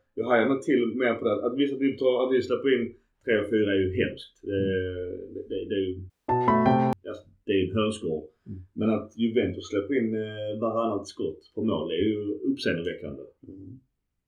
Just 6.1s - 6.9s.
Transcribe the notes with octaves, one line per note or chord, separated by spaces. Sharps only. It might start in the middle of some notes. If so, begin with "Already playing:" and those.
B2 A5
A3 B5
C3 G5